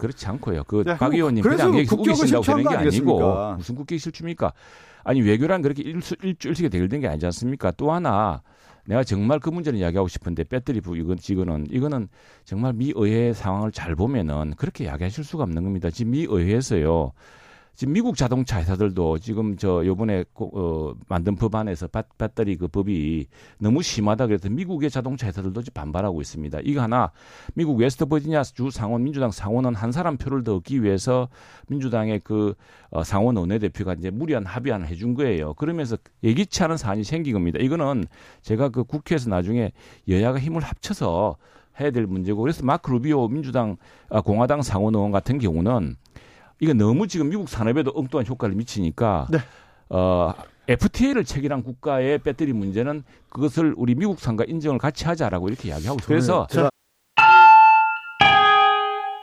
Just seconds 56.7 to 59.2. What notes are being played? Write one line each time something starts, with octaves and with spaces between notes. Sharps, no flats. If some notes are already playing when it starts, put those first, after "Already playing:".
A5 F6
G#4 G5 G#5